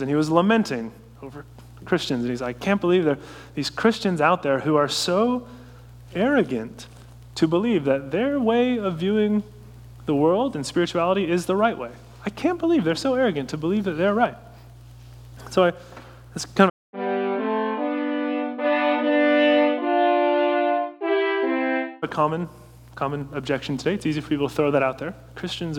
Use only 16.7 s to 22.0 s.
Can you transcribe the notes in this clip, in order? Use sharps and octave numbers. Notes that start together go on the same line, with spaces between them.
G3 B3
A3 C4
B3 D4
B3 D4
B3 D4
D4 F4
E4 G4
C4 E4